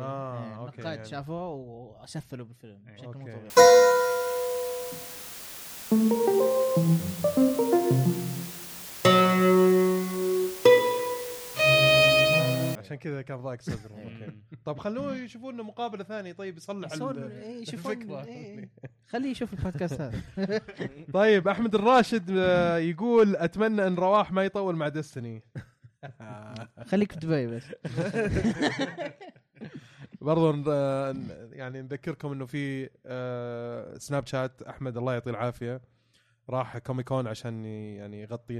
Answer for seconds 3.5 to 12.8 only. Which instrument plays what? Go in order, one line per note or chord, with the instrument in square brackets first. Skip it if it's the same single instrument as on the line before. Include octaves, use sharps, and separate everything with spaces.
[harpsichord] B4 F5 A#5
[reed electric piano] A3
A#4
G4
C5
E3
F#2
D5
C4
A#4
F4
C3
F3
[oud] F#3
B4
[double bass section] C2 C#3 [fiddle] D#5
[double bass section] C3 E3